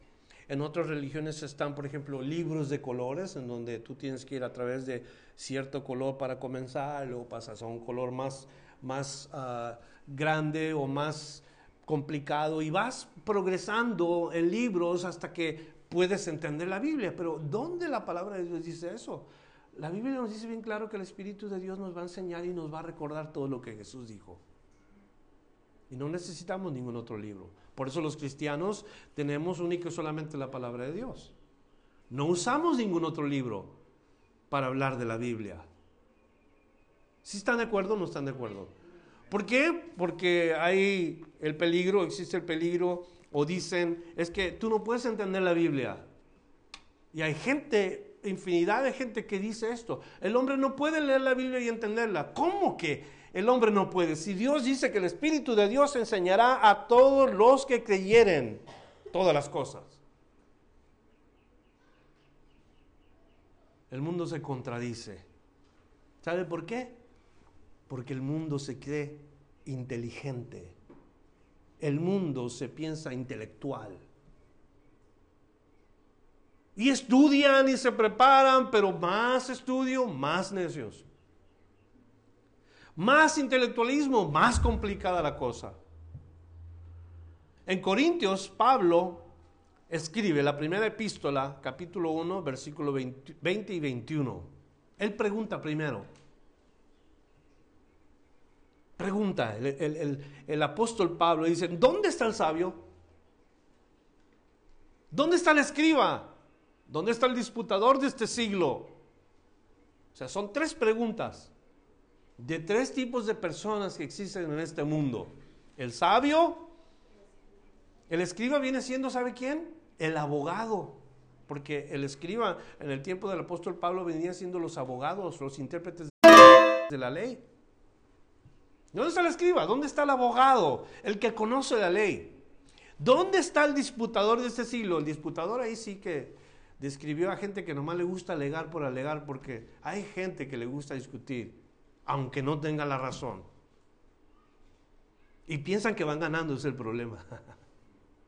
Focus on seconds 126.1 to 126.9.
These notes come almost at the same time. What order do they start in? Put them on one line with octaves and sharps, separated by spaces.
E4 D#5 D5 C5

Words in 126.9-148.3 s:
de la ley. ¿Dónde está el escriba? ¿Dónde está el abogado? El que conoce la ley. ¿Dónde está el disputador de este siglo? El disputador ahí sí que describió a gente que nomás le gusta alegar por alegar, porque hay gente que le gusta discutir, aunque no tenga la razón. Y piensan que van ganando, es el problema.